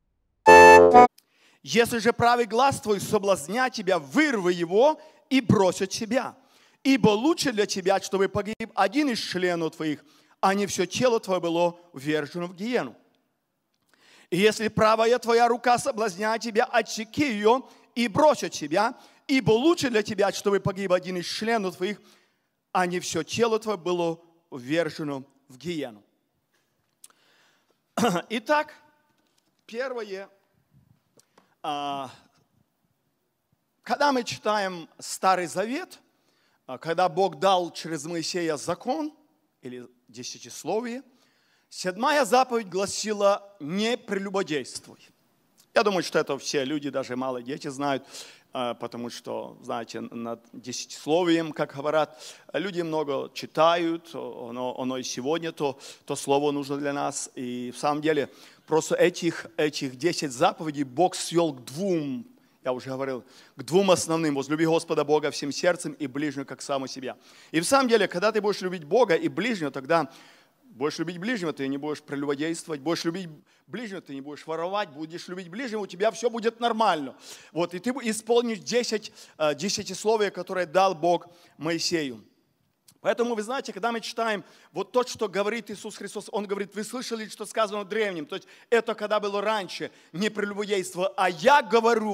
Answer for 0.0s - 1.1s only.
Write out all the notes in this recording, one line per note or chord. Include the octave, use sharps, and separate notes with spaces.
F2 A5
D2 B3